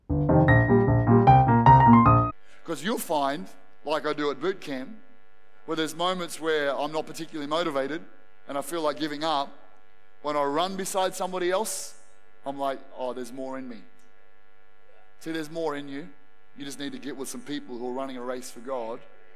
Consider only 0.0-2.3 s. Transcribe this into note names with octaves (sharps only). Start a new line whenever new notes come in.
G1
F2 C3 D#3
A#1 A#6
A#2 G3
A#1
A#2 G3
C2 G5
A#2 A#3
C2 A#5
A#5
A#2 A#3
C6
A#1 D#6